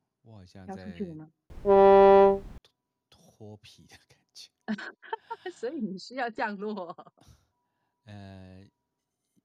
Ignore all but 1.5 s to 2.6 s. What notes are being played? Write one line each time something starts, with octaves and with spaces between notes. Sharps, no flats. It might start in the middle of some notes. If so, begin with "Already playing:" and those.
G3